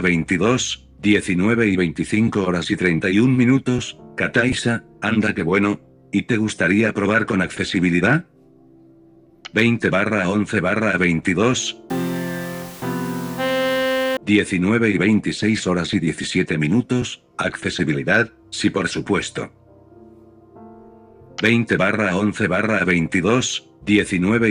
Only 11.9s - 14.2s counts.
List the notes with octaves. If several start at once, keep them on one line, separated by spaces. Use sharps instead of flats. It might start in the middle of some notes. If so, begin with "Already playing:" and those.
Already playing: C3 F3 C4 G4
C3 F3 B3
C4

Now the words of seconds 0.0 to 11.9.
22, 19 y 25 horas y 31 minutos, Kataisa, anda que bueno, ¿y te gustaría probar con accesibilidad? 20 barra 11 barra 22,